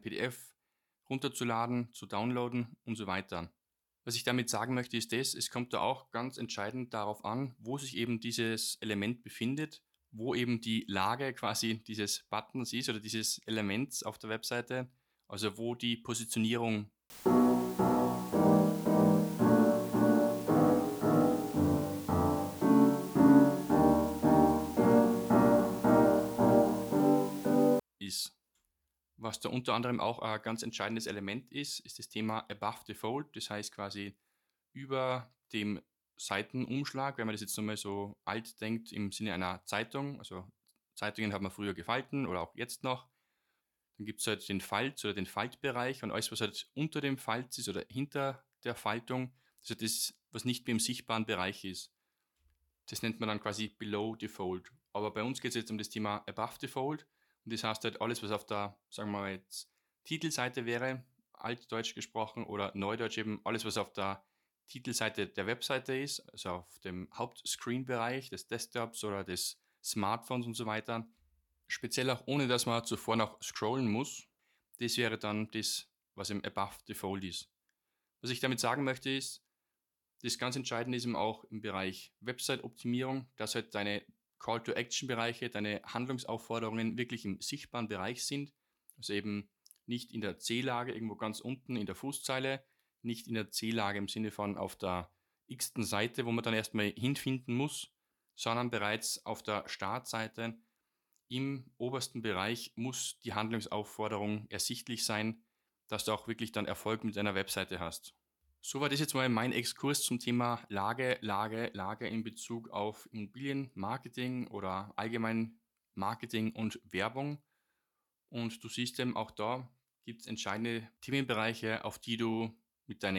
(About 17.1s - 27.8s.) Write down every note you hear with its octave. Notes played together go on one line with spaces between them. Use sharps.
B1 B2 F#3
B1 B2 F#3
G#2 E3 G3 A#3 D#4
G#2 E3 G3 A#3 D#4
A#2 F#3 A3 D4
A#2 F#3 A3 D4
A#1 G#2 D#3 G#3 B3
A#1 G#2 D#3 G#3 B3
G1 F2 D3
G1 F2 D3
C#3 F#3 A3 D4
C#3 F#3 A3 D4
D#2 D3 G3 A#3 D#4
D#2 D3 G3 A#3 D#4
C2 A#2 F#3 A#3 D4
C2 A#2 F#3 A#3 D4
C2 A#2 G3 A#3 D#4
C2 A#2 G3 A#3 D#4
D3 G3 B3
D3 G3 B3